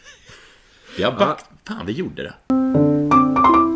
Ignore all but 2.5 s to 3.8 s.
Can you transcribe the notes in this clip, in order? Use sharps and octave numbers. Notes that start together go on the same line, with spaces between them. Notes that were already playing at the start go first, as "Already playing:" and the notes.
Already playing: C4
D3
C4 D6
D6
C6
E4 D6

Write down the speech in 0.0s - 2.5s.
Har back... Fan, vi gjorde det.